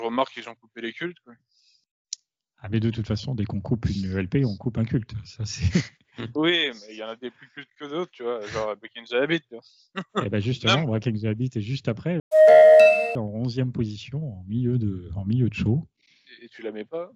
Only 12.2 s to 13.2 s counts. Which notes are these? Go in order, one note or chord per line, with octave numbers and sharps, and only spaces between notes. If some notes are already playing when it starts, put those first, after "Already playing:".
D#5
A#4 F5
E7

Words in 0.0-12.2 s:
remarque qu'ils ont coupé les cultes. Quoi. Ah, mais de toute façon, dès qu'on coupe une LP, on coupe un culte. Ça, c'est... Oui, mais il y en a des plus cultes que d'autres, tu vois. Genre Breaking the Habit. Vois. Eh ben justement, Breaking the Habit est juste après,